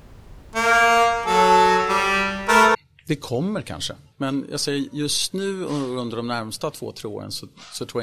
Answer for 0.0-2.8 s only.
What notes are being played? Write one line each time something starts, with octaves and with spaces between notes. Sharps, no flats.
A#3
F#3 A4
G3
A3 A#4 B4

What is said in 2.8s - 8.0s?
det kommer kanske. Men jag säger just nu och under de närmsta två, tre åren så, så tror